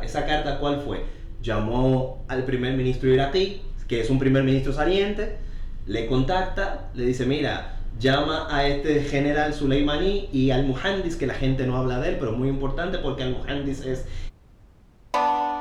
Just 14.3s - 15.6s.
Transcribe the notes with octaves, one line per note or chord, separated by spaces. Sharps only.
B3 D4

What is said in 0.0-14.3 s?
¿Esa carta cuál fue? Llamó al primer ministro iraquí, que es un primer ministro saliente, le contacta, le dice, mira, llama a este general Soleimani y al Muhandis, que la gente no habla de él, pero muy importante porque al Muhandis es,